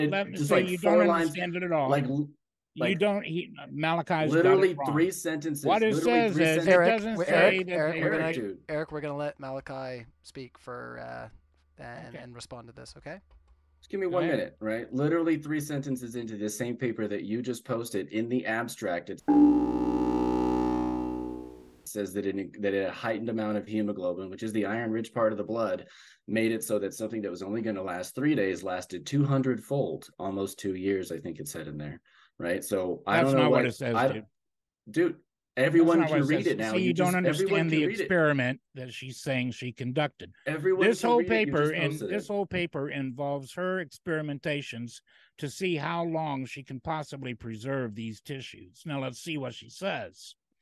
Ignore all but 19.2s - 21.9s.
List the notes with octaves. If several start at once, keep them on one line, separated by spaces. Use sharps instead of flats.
B1 D4